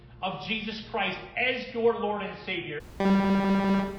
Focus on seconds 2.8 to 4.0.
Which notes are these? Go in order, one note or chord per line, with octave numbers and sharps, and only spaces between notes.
G3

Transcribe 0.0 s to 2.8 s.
of Jesus Christ as your Lord and Savior.